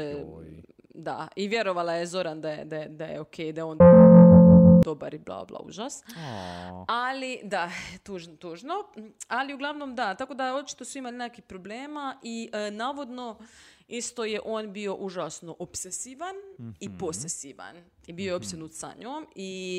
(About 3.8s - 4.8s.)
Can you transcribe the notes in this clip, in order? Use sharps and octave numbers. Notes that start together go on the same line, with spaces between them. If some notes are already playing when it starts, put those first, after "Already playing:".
Already playing: F#2 F3 C5
A3
F3
F#2
F#2